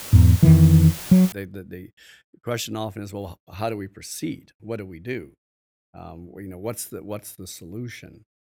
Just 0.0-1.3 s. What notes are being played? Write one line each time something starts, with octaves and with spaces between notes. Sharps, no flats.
E2 G#2
F2 D#3 E3
F#3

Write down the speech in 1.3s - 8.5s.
They, the, the question often is, well, how do we proceed? What do we do? Um, you know, what's the what's the solution?